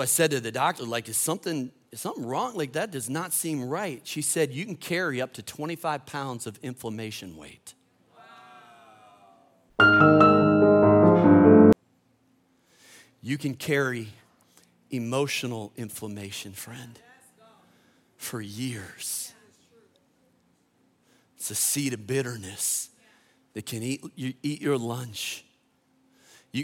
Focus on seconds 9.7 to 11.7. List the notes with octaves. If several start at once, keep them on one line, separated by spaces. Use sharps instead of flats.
G#2 F6
D#3 E6
G#3 E6
D#3
G#3
G#2
F3
G2
A3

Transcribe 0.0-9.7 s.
I said to the doctor, like, is something, is something wrong? Like, that does not seem right. She said, you can carry up to 25 pounds of inflammation weight. Wow.